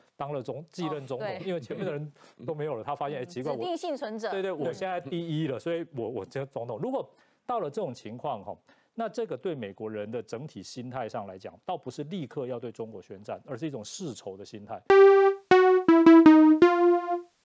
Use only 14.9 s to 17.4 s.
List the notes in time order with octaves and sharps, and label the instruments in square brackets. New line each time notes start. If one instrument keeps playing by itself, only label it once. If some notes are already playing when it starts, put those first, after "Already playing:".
Already playing: [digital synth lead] G4
F#4
E4
E4
D#4
F4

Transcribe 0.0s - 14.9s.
当了总继任总统，因为前面的人都没有了，他发现哎奇怪，指定幸存者，对对，我现在第一了，所以我我这总统，如果到了这种情况哈。那这个对美国人的整体心态上来讲，倒不是立刻要对中国宣战，而是一种世仇的心态。